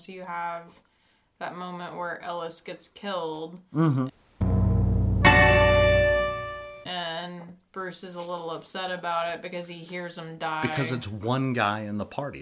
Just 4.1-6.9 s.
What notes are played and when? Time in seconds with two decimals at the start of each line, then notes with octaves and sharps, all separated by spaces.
4.41 A#1 F#2
5.25 F#4 D5 A5